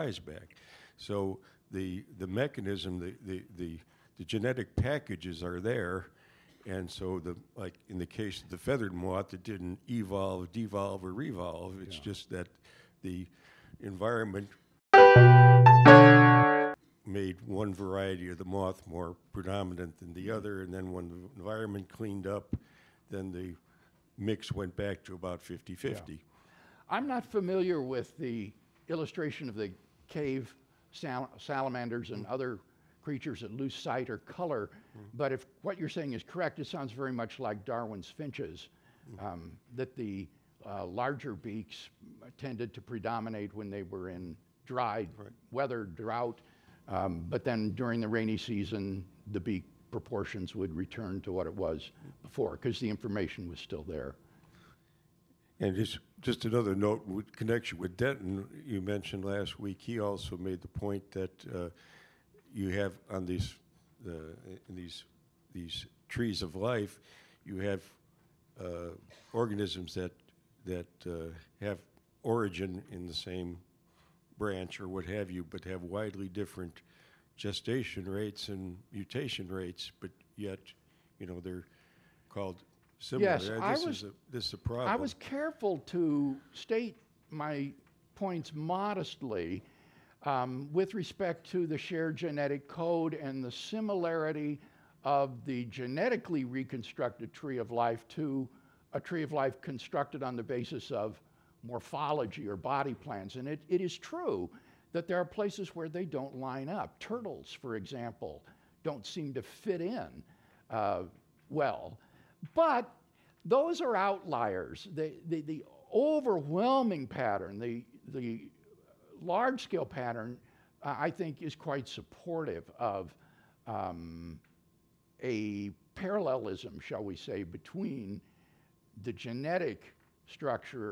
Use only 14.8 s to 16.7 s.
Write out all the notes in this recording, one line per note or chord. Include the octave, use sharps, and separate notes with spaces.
G4 B4
B2
A5
D3 D4 C#5